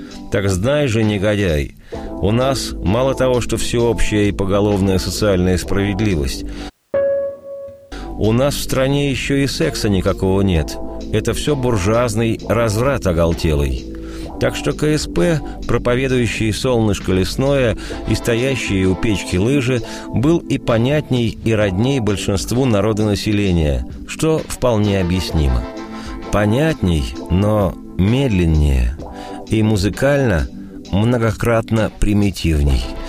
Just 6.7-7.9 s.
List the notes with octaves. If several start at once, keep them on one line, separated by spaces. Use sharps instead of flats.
C#5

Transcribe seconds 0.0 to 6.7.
Так знай же, негодяй, у нас мало того, что всеобщая и поголовная социальная справедливость,